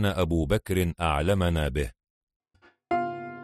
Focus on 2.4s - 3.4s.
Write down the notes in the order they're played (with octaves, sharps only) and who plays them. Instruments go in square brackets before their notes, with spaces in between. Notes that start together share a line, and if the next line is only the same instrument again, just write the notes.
[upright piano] F4 F5